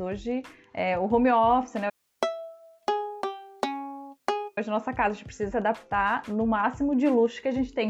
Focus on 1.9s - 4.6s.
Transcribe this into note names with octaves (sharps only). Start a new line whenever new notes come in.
E5
G#4
G4
C#4
G#4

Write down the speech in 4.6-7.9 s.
Hoje a nossa casa a gente precisa se adaptar no máximo de luxo que a gente tem.